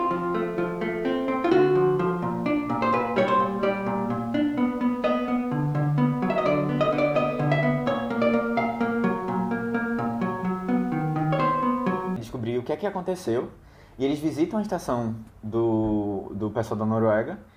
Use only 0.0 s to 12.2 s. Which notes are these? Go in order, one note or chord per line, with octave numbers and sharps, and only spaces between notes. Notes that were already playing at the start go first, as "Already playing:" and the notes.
Already playing: C4 F4
F3
A3
F3
A3
C4
C4
F4
D3 F#4
F3
F3
A#2
D4
A#2
C5
A#2 B4
G3 C#5
C5
A#2
G3 D5
A#2
A#2
D4
B3
B3
B3 D#5
B3
D3
D3
B3
F#3
E5
D#5
D3 D5
B3
D#5
D3
D5
B3 D#5
D3
E5
B3
A#2 C#5
A#3
D5
A#3
A#2 F5
A#3
F#3
A#2
A#3
A#3
A#2
F#3
F#3
B3
D#3
D#3
C#5
B3 C5
B3
F#3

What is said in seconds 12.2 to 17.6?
Descobrir o que é que aconteceu. E eles visitam a estação do, do pessoal da Noruega